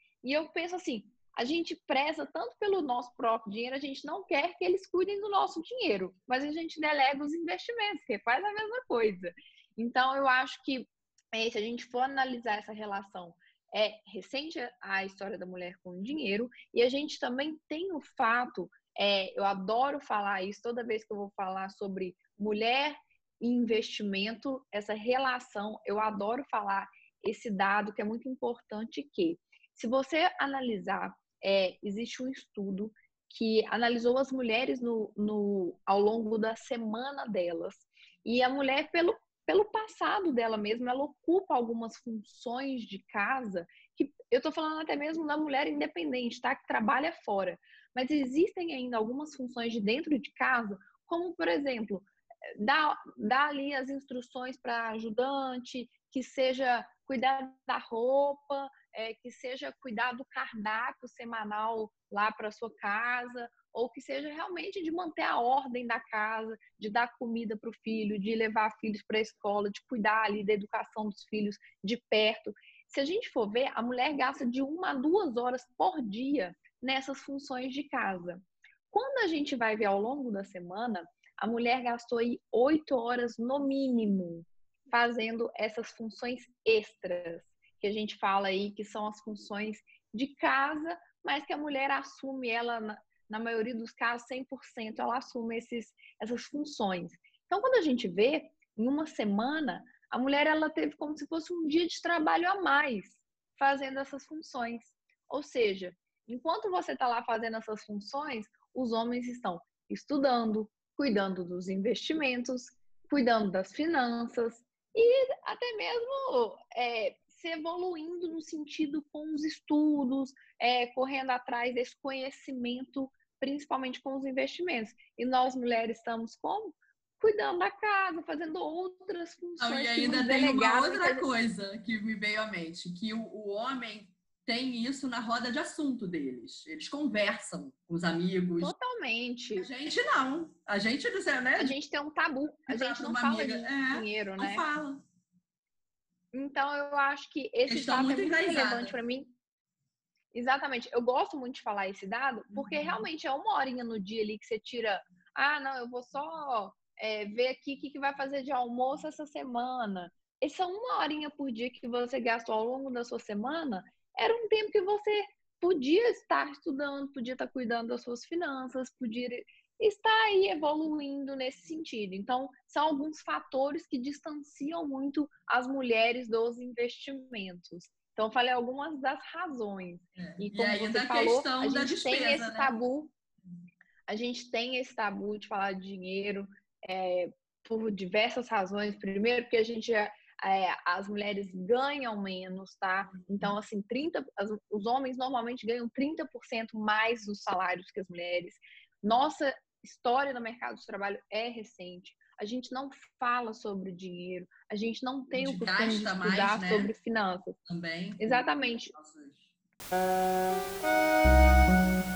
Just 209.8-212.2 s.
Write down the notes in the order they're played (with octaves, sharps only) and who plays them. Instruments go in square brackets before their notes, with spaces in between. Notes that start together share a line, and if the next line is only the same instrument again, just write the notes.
[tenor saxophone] F#3
[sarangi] G4
[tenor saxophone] D#4 [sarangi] F#5
[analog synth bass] C2
F#3